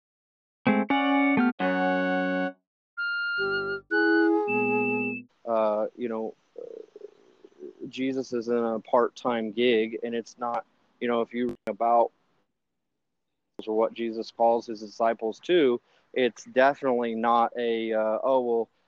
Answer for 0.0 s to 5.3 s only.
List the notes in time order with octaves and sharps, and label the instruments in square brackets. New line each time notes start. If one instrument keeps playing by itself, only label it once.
[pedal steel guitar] G#3 A3 C4
[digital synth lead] C#4 [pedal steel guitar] C#5 D5 F#5
[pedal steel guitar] A3 G4 F6 [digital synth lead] B3
[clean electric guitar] F#2 [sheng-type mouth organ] C#5 F#5
[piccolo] F6
[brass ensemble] G1 [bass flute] G4
[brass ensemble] E4 [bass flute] G#4 [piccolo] F#6
[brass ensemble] A#2 G#3 B3 [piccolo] E7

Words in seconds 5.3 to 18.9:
uh, you know Jesus is in a part time gig, and it's not you know if you about or what Jesus calls his disciples to, it's definitely not a uh, oh well